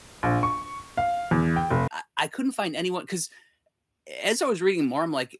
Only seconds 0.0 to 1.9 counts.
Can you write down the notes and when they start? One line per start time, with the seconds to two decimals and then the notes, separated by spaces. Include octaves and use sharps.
0.23 A#1
0.43 C#6
0.97 F5
1.31 E2
1.56 G5
1.70 F1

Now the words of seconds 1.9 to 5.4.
I, I couldn't find anyone because as I was reading more, I'm like,